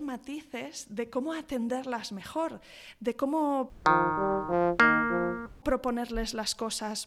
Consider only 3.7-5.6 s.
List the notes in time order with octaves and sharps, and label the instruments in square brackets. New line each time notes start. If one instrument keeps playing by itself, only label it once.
[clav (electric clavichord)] D#3 [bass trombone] F3
[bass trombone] G3
F3
[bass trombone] D#3 [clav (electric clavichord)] A#3
[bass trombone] F3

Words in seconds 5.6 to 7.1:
proponerles las cosas